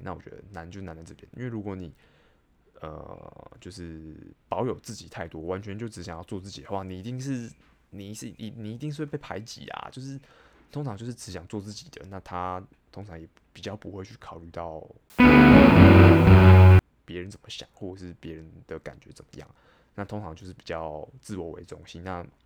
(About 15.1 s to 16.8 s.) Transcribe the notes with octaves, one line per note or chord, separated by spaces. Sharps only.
D2 B3
A1 G#3 C4 C#4
F#2 E3
F#2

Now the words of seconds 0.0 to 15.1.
那我觉得难就难在这边，因为如果你呃，就是保有自己太多，完全就只想要做自己的话，你一定是，你是，你你一定是会被排挤啊。就是通常就是只想做自己的，那他通常也比较不会去考虑到